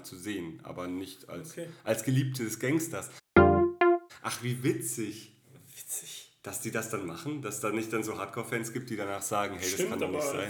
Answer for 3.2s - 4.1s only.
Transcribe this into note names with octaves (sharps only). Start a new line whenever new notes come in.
F2 D3 G3 F4
F4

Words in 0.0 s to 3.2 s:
zu sehen, aber nicht als, Okay. als Geliebte des Gangsters.